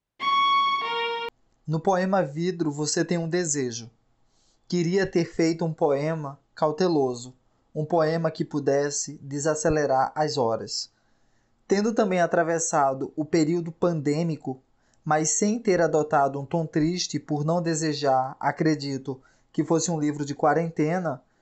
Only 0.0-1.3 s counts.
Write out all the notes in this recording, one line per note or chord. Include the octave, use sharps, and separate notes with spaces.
C#6
A#4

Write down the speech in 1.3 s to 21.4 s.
No poema Vidro você tem um desejo. Queria ter feito um poema cauteloso, um poema que pudesse desacelerar as horas. Tendo também atravessado o período pandêmico, mas sem ter adotado um tom triste por não desejar, acredito, que fosse um livro de quarentena,